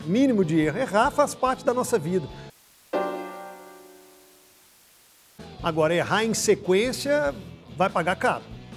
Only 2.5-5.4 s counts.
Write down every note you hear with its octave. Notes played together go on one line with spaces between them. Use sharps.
F#3 D4 F4 G4 C5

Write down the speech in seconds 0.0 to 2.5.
Mínimo de erro. Errar faz parte da nossa vida.